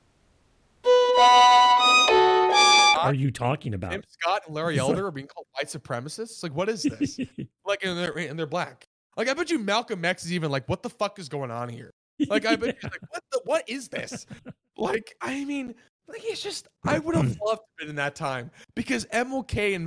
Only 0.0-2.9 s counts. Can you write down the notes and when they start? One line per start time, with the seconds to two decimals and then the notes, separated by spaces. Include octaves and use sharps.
0.85 B4
1.16 F#5 B5
1.79 D#6
2.10 F#4 A4
2.51 G#5 D6